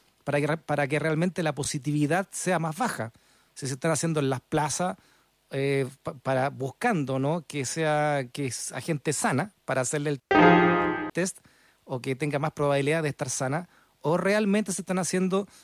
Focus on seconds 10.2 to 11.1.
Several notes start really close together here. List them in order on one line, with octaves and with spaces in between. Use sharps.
G4 D#4 F3 G#4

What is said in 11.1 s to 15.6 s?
test o que tenga más probabilidad de estar sana o realmente se están haciendo